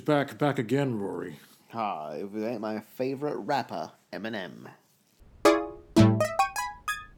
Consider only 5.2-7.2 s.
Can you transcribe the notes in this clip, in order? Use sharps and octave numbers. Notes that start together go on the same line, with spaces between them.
E4 F4 G#4 D5 C#6 D#6
A2 G3 A3 E4
D#5 E5
G5 C#6 D#7
G#5 B5
D#6 G#6 A6 D#7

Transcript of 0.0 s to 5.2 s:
back? Back again, Rory. Ah, if it ain't my favorite rapper, Eminem.